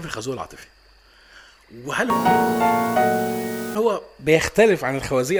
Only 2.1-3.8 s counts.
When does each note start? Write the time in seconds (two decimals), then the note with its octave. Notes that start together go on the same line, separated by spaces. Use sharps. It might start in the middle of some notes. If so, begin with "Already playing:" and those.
Already playing: A#2 F3 A3 A#5 C#6
2.25 A#2 F3 A3 F#5 A#5
2.60 F5 A5
2.96 A#2 F#3 A3 D#5 F#5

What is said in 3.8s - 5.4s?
هو بيختلف عن الخوازيق